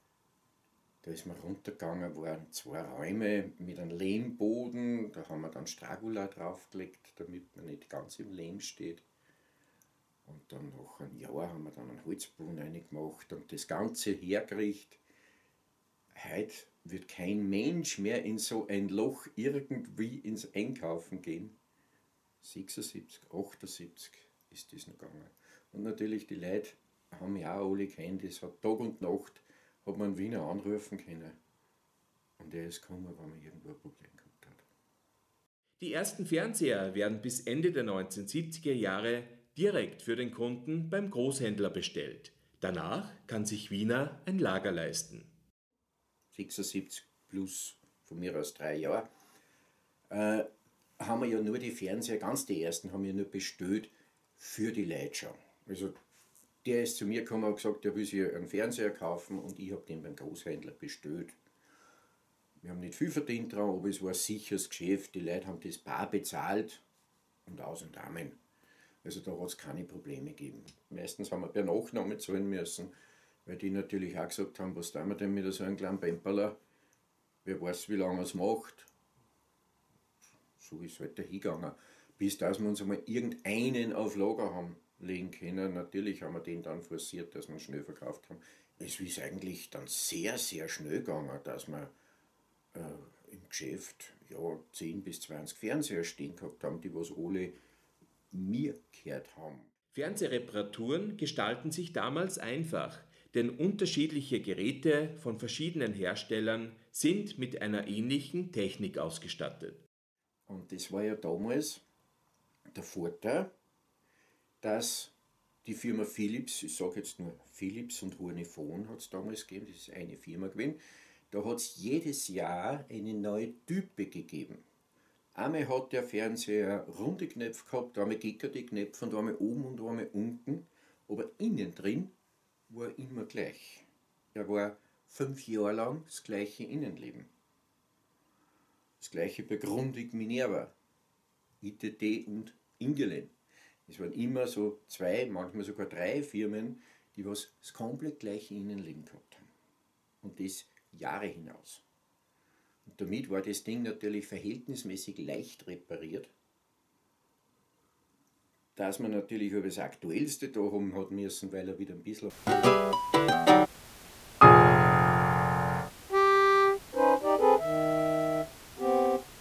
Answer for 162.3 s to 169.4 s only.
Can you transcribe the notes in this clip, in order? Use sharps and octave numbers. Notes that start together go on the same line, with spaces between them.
G#2 F#4 G4
G3 G4 G#4 B4 E5
B5
D3 E4 B4
E2 G5
D3 F#3 G3 D4 D#4 D5
F1 A#2 G#4 G#5 D#6
G4
C#4 D#4 B4 C5
D#4 G4 D5
C4 G#4 A4 B4
D#3 E5
B3 C4 G4